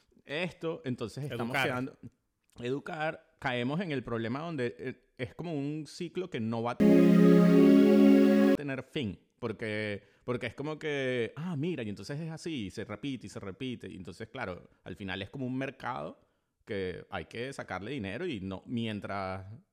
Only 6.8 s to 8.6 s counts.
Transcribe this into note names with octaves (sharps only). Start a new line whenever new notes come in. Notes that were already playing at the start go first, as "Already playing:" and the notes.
Already playing: F3 G#3 C#4 G#4 D#5
G#3 C#4 F#4 C#5